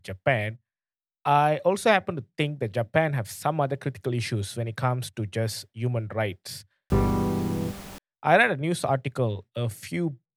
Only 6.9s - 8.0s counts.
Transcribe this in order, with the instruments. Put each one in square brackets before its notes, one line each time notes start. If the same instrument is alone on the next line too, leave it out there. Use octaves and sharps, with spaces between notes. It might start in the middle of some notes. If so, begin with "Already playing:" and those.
[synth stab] G1 [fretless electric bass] G2 B2 [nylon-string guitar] E3 G#3 B3 [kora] G3